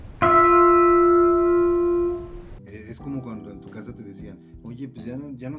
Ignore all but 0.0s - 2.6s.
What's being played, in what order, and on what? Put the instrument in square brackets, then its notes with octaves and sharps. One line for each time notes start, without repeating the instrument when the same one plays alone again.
[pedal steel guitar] F4 E5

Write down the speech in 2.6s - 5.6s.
Es es como cuando en tu casa te decían, oye, pues ya no, ya no